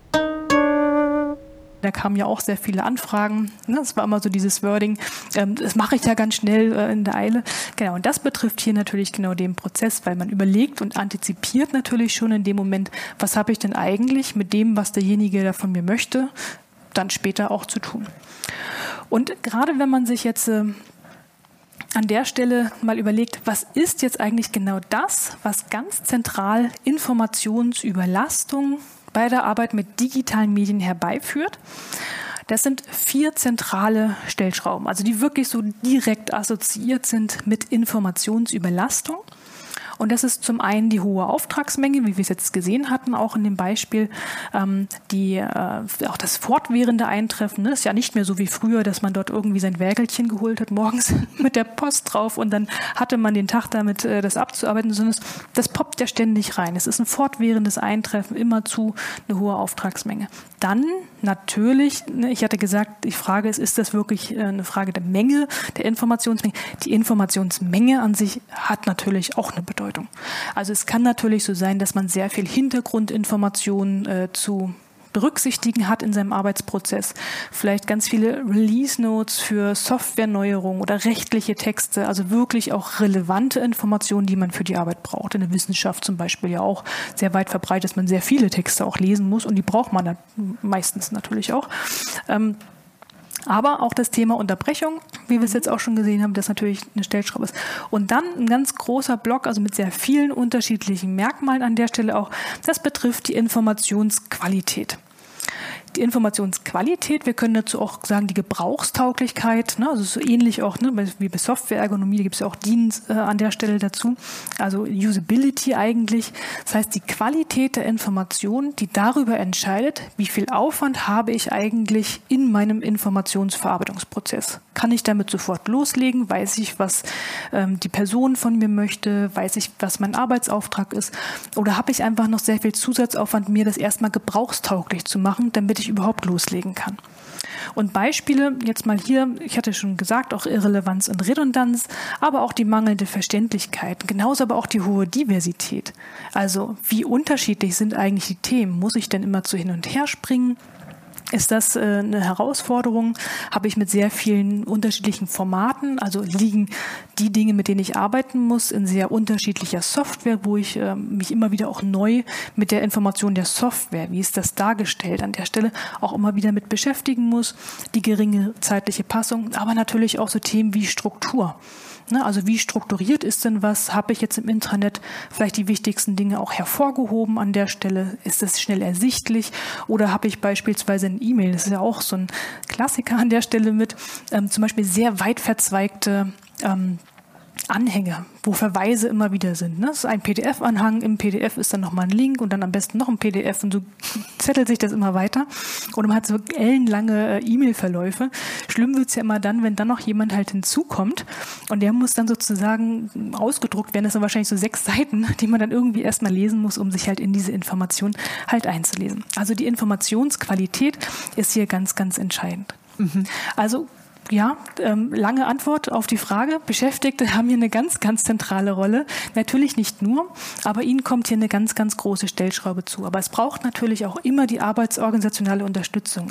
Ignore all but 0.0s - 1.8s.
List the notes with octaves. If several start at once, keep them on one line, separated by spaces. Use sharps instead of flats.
D#4
D4 C#5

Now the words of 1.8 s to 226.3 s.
Da kamen ja auch sehr viele Anfragen. Ne? Das war immer so dieses Wording. Ähm, das mache ich ja ganz schnell äh, in der Eile. Genau. Und das betrifft hier natürlich genau den Prozess, weil man überlegt und antizipiert natürlich schon in dem Moment, was habe ich denn eigentlich mit dem, was derjenige da von mir möchte, dann später auch zu tun. Und gerade wenn man sich jetzt äh, an der Stelle mal überlegt, was ist jetzt eigentlich genau das, was ganz zentral Informationsüberlastung bei der Arbeit mit digitalen Medien herbeiführt. Das sind vier zentrale Stellschrauben, also die wirklich so direkt assoziiert sind mit Informationsüberlastung. Und das ist zum einen die hohe Auftragsmenge, wie wir es jetzt gesehen hatten, auch in dem Beispiel, ähm, die, äh, auch das fortwährende Eintreffen. Ne? Ist ja nicht mehr so wie früher, dass man dort irgendwie sein Wägelchen geholt hat, morgens mit der Post drauf und dann hatte man den Tag damit, äh, das abzuarbeiten, sondern das poppt ja ständig rein. Es ist ein fortwährendes Eintreffen, immerzu eine hohe Auftragsmenge. Dann natürlich, ne, ich hatte gesagt, die Frage ist, ist das wirklich äh, eine Frage der Menge, der Informationsmenge? Die Informationsmenge an sich hat natürlich auch eine Bedeutung. Also es kann natürlich so sein, dass man sehr viel Hintergrundinformationen äh, zu berücksichtigen hat in seinem Arbeitsprozess. Vielleicht ganz viele Release Notes für Softwareneuerungen oder rechtliche Texte, also wirklich auch relevante Informationen, die man für die Arbeit braucht. In der Wissenschaft zum Beispiel ja auch sehr weit verbreitet, dass man sehr viele Texte auch lesen muss und die braucht man dann meistens natürlich auch. Ähm, aber auch das Thema Unterbrechung wie wir es jetzt auch schon gesehen haben, das natürlich eine Stellschraube ist. Und dann ein ganz großer Block, also mit sehr vielen unterschiedlichen Merkmalen an der Stelle auch, das betrifft die Informationsqualität die Informationsqualität, wir können dazu auch sagen, die Gebrauchstauglichkeit, ne, also so ähnlich auch ne, wie bei Softwareergonomie, da gibt es ja auch Dienst äh, an der Stelle dazu, also Usability eigentlich. Das heißt, die Qualität der Information, die darüber entscheidet, wie viel Aufwand habe ich eigentlich in meinem Informationsverarbeitungsprozess. Kann ich damit sofort loslegen? Weiß ich, was ähm, die Person von mir möchte? Weiß ich, was mein Arbeitsauftrag ist? Oder habe ich einfach noch sehr viel Zusatzaufwand, mir das erstmal gebrauchstauglich zu machen, damit ich überhaupt loslegen kann? Und Beispiele, jetzt mal hier, ich hatte schon gesagt, auch Irrelevanz und Redundanz, aber auch die mangelnde Verständlichkeit, genauso aber auch die hohe Diversität. Also wie unterschiedlich sind eigentlich die Themen? Muss ich denn immer zu hin und her springen? Ist das äh, eine Herausforderung. Habe ich mit sehr vielen unterschiedlichen Formaten, also liegen die Dinge, mit denen ich arbeiten muss, in sehr unterschiedlicher Software, wo ich äh, mich immer wieder auch neu mit der Information der Software, wie ist das dargestellt, an der Stelle auch immer wieder mit beschäftigen muss, die geringe zeitliche Passung, aber natürlich auch so Themen wie Struktur. Ne? Also wie strukturiert ist denn was? Habe ich jetzt im Intranet vielleicht die wichtigsten Dinge auch hervorgehoben an der Stelle? Ist es schnell ersichtlich? Oder habe ich beispielsweise ein E-Mail, das ist ja auch so ein Klassiker an der Stelle mit, ähm, zum Beispiel sehr weit verzweigte ähm, Anhänge, wo Verweise immer wieder sind. Ne? Das ist ein PDF-Anhang, im PDF ist dann nochmal ein Link und dann am besten noch ein PDF und so zettelt sich das immer weiter. Und man hat so ellenlange äh, E-Mail-Verläufe. Schlimm wird's ja immer dann, wenn dann noch jemand halt hinzukommt und der muss dann sozusagen ausgedruckt werden. Das sind wahrscheinlich so sechs Seiten, die man dann irgendwie erstmal lesen muss, um sich halt in diese Information halt einzulesen. Also die Informationsqualität ist hier ganz, ganz entscheidend. Mhm. Also ja, ähm, lange Antwort auf die Frage. Beschäftigte haben hier eine ganz, ganz zentrale Rolle. Natürlich nicht nur, aber ihnen kommt hier eine ganz, ganz große Stellschraube zu. Aber es braucht natürlich auch immer die arbeitsorganisationale Unterstützung.